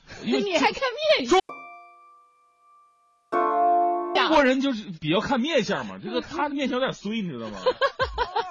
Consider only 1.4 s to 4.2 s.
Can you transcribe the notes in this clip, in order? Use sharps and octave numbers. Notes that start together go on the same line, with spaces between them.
D6
A3 D4 F4 C#6